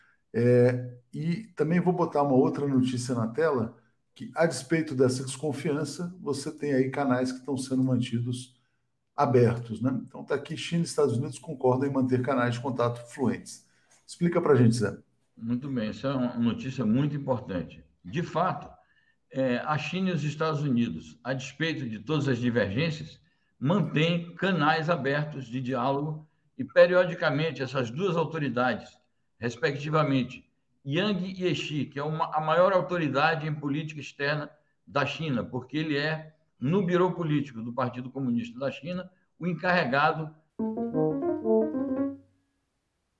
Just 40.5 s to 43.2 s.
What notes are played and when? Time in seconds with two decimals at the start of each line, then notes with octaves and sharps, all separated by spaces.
40.59 A3
40.77 A#3
40.94 D#3 C4
41.11 C#4
41.22 F4
41.28 D#4
41.44 A3 F4
41.61 D#4
41.73 C4
41.79 C#4
41.88 C4
41.96 C#4